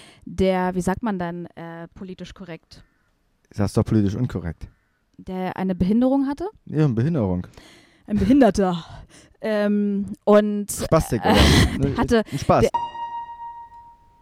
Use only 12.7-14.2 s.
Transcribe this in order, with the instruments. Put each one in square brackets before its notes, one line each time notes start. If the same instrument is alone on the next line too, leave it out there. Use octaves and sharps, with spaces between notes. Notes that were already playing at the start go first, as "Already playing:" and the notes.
[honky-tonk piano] A#5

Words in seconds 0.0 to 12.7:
der, wie sagt man dann, äh, politisch korrekt, Das ist doch politisch unkorrekt. der eine Behinderung hatte. Ja, eine Behinderung. Ein Behinderter. Ähm, und Spastik, Äh, oder? Ne, hatte- Spaß.